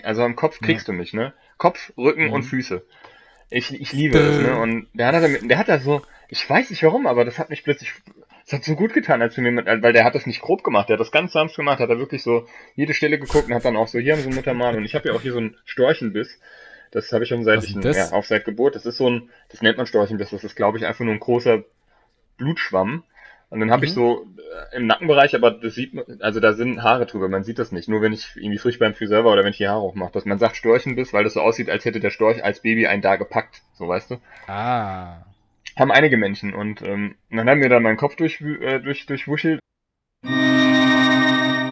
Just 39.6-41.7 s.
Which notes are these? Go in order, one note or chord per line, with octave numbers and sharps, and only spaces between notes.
C3 D#4 D6 A#6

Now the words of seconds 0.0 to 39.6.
Also am Kopf kriegst du mich, ne? Kopf, Rücken und Füße. Ich, ich liebe es, ne? Und der hat, da der hat da so, ich weiß nicht warum, aber das hat mich plötzlich, das hat so gut getan, als mir, mit- weil der hat das nicht grob gemacht, der hat das ganz sanft gemacht, hat er wirklich so jede Stelle geguckt und hat dann auch so, hier haben sie ein Muttermal und ich habe ja auch hier so einen Storchenbiss. Das habe ich schon seit ich, ja, auch seit Geburt. Das ist so ein, das nennt man Storchenbiss. Das ist, glaube ich, einfach nur ein großer Blutschwamm. Und dann habe ich Mhm. so äh, im Nackenbereich, aber das sieht man, also da sind Haare drüber, man sieht das nicht. Nur wenn ich irgendwie frisch beim Friseur war oder wenn ich die Haare hochmache, dass man sagt Storchenbiss, weil das so aussieht, als hätte der Storch als Baby einen da gepackt. So, weißt du? Ah. Haben einige Menschen und ähm, dann haben wir dann meinen Kopf durch, äh, durch, durchwuschelt